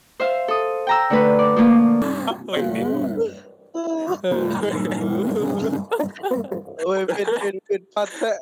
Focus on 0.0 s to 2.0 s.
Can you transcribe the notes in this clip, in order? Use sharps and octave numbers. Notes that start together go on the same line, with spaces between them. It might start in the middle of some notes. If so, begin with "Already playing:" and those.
C5 E5 F5
A4 D#6
G5 A#5 E6
D3 A3 B4
D5
F3 A3 A#3 F4